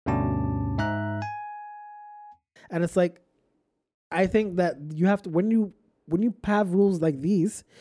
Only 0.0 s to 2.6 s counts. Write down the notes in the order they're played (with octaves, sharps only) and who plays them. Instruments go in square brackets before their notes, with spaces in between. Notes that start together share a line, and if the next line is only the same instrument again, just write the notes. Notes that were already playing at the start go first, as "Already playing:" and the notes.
[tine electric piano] D2 G2 B2 C#4 A5 D6
G#2 E5 A#5 F#6
G#5